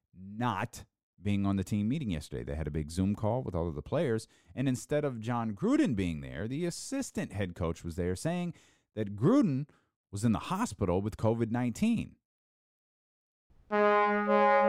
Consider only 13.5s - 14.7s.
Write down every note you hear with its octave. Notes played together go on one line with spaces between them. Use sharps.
G#3
G#3 C#5